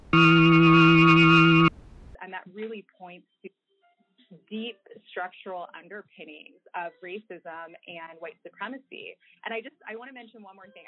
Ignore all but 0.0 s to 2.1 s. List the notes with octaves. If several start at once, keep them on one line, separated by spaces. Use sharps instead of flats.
E3 C#6 D#6 F6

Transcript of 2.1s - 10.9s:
And that really points to deep structural underpinnings of racism and white supremacy. And I just I want to mention one more thing.